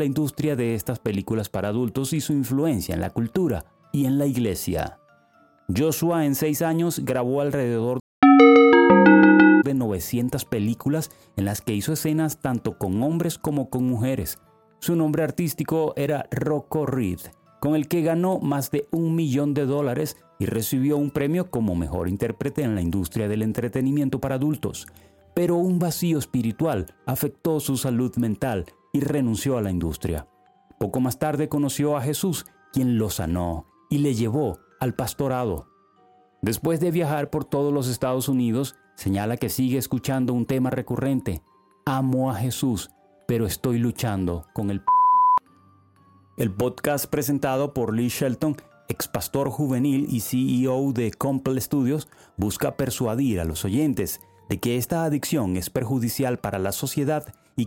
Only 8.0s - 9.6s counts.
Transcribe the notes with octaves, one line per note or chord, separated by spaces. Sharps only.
C#4
A#4
A#4
F4
G3
D#4
D#4
D#4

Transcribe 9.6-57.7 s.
de 900 películas en las que hizo escenas tanto con hombres como con mujeres. Su nombre artístico era Rocco Reed, con el que ganó más de un millón de dólares y recibió un premio como mejor intérprete en la industria del entretenimiento para adultos. Pero un vacío espiritual afectó su salud mental y renunció a la industria. Poco más tarde conoció a Jesús, quien lo sanó y le llevó al pastorado. Después de viajar por todos los Estados Unidos, señala que sigue escuchando un tema recurrente. Amo a Jesús, pero estoy luchando con el... El podcast presentado por Lee Shelton, ex pastor juvenil y CEO de Compel Studios, busca persuadir a los oyentes de que esta adicción es perjudicial para la sociedad y